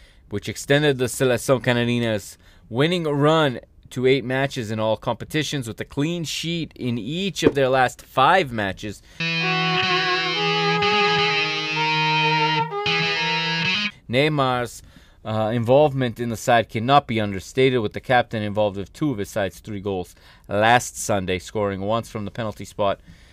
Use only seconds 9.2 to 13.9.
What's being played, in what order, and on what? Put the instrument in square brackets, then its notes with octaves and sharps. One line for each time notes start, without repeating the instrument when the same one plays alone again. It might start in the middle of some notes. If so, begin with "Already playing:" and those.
Already playing: [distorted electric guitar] E3
[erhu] F#4
[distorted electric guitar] F#3
E3
[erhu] G#4
[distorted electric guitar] F#3
G#3
F#3
E3
E3
D#3
[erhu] A#4
G#4
[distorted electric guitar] E3
E3
[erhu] A#4
[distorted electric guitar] F#3
G#3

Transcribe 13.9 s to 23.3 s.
Neymar's uh, involvement in the side cannot be understated, with the captain involved with two of his side's three goals last Sunday, scoring once from the penalty spot